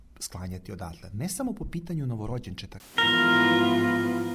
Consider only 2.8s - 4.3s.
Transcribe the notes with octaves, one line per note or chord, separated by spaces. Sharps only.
G#2 E3 F3 B3 F4 A#4